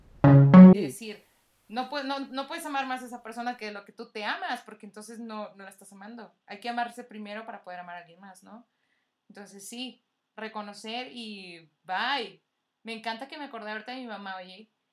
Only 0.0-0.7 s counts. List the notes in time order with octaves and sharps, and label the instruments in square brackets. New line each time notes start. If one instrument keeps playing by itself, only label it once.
[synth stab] C#3
F#3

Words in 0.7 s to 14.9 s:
Y decir, no, puedes, no, puedes amar más a esa persona que lo que tú te amas, porque entonces no, no la estás amando. Hay que amarse primero para poder amar a alguien más, ¿no? Entonces sí, reconocer y bye. Me encanta que me acordé ahorita de mi mamá, oye,